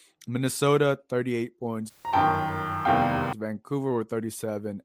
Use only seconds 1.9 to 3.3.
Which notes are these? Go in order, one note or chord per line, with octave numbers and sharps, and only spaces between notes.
A#5
G1 F#2 D#3 G5 A5
F1 E2 C3 D#3 G3 F5 G5